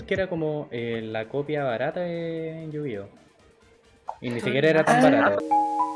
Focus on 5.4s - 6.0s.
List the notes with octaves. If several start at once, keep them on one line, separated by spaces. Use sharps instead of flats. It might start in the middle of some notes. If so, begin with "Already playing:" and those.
Already playing: D#4 A#4 C#5
G#5
B5